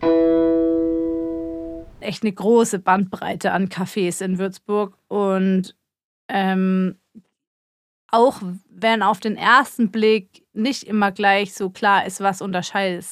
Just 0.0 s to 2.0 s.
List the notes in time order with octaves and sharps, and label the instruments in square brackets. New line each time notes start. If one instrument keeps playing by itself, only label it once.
[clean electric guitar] E4 B4